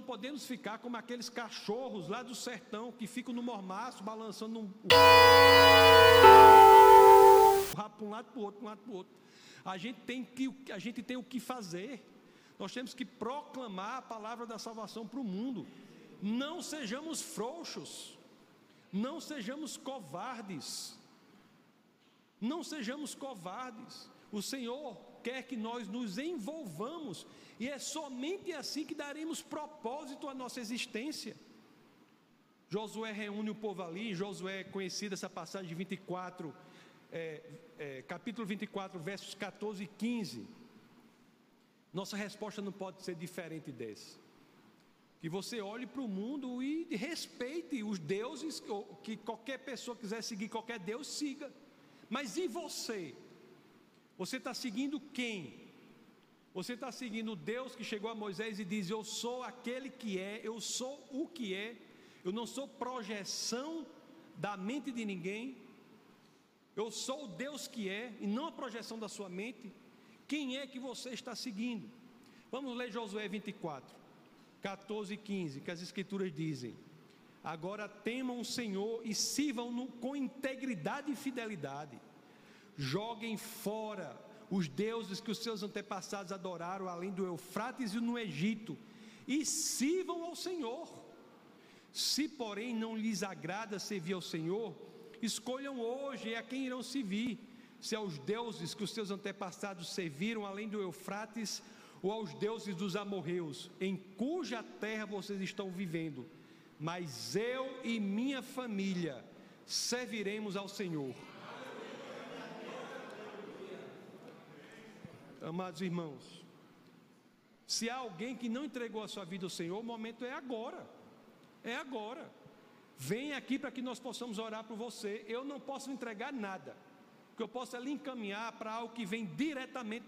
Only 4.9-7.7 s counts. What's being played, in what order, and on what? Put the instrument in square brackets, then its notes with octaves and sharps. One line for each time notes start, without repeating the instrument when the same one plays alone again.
[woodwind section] F#2 [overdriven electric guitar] B4
[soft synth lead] G4 [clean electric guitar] A4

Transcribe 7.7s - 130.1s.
rabo para um lado para o outro, um lado para o outro. A gente, tem que, a gente tem o que fazer. Nós temos que proclamar a palavra da salvação para o mundo. Não sejamos frouxos. Não sejamos covardes. Não sejamos covardes. O Senhor quer que nós nos envolvamos, e é somente assim que daremos propósito à nossa existência. Josué reúne o povo ali, Josué é conhecida essa passagem de 24, é, é, capítulo 24, versos 14 e 15. Nossa resposta não pode ser diferente dessa. Que você olhe para o mundo e respeite os deuses, que qualquer pessoa quiser seguir qualquer Deus, siga. Mas e você? Você está seguindo quem? Você está seguindo o Deus que chegou a Moisés e diz: Eu sou aquele que é, eu sou o que é, eu não sou projeção da mente de ninguém. Eu sou o Deus que é e não a projeção da sua mente. Quem é que você está seguindo? Vamos ler Josué 24, 14 e 15, que as Escrituras dizem: Agora temam o Senhor e sirvam-no com integridade e fidelidade. Joguem fora os deuses que os seus antepassados adoraram, além do Eufrates e no Egito, e sirvam ao Senhor. Se, porém, não lhes agrada servir ao Senhor, escolham hoje a quem irão servir: se aos deuses que os seus antepassados serviram, além do Eufrates, ou aos deuses dos amorreus, em cuja terra vocês estão vivendo. Mas eu e minha família serviremos ao Senhor. Amados irmãos, se há alguém que não entregou a sua vida ao Senhor, o momento é agora. É agora. Vem aqui para que nós possamos orar por você. Eu não posso entregar nada. O que eu posso é lhe encaminhar para algo que vem diretamente